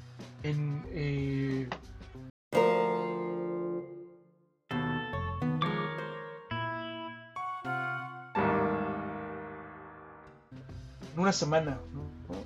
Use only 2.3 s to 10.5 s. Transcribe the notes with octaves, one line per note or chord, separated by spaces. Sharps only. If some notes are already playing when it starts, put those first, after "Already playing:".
D2 F3 A#4
D#2 B2 A4
F1 C#5
D#3 B3
F3 G#3 A#4 C#5 D6
C5
A#2 E4
F#5 C#6
C3 F4 F#5
A1 D#2 G#2 G3 A#3 A5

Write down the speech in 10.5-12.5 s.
en una semana, ¿no?